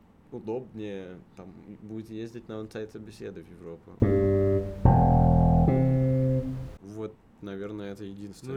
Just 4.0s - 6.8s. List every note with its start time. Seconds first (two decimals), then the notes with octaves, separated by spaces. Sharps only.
4.02 G2
4.85 E1
5.68 C3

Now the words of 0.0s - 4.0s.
удобнее там будет ездить на онсайт собеседы в Европу.